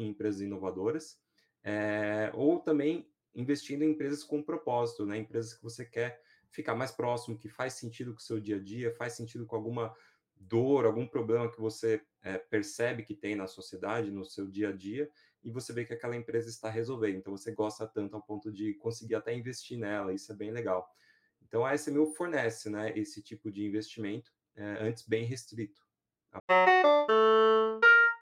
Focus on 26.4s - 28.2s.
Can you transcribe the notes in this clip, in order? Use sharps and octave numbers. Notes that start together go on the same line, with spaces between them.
F#3
F#4
D4
A3
A#4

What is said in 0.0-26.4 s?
em empresas inovadoras, é, ou também investindo em empresas com propósito, né? Empresas que você quer ficar mais próximo, que faz sentido com o seu dia a dia, faz sentido com alguma dor, algum problema que você é, percebe que tem na sociedade, no seu dia a dia, e você vê que aquela empresa está resolvendo. Então você gosta tanto ao ponto de conseguir até investir nela, isso é bem legal. Então a SMU fornece né, esse tipo de investimento, é, antes bem restrito a